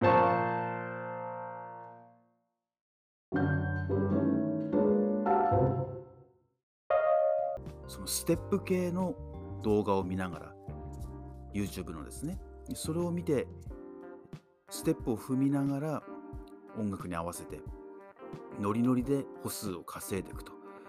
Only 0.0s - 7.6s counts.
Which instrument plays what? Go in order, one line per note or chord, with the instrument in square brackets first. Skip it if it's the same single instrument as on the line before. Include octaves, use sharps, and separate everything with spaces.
[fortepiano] A#2 F3 C5 A5 C#6
[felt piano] F#2 D3 G6
G2 G3
D#3 E3 A3 C#4
G#3 A#3 D4 F4 B4 C#5
F#4 G4 F5 F#5 A5 E6
C#2 C3 F#4 C5
[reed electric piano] C#5 D#5 F5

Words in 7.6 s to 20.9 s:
そのステップ系の動画を見ながら、YouTube のですね、それを見て、ステップを踏みながら音楽に合わせてノリノリで歩数を稼いでいくと